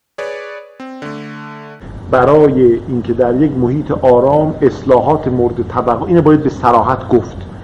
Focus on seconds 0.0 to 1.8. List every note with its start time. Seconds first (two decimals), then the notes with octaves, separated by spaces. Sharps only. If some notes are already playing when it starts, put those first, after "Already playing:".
0.18 G#4 B4 C#5 D5
0.80 C4
1.02 D3 A3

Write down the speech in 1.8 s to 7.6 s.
برای اینکه در یک محیط آرام اصلاحات مورد توقع اینو باید به صراحت گفت.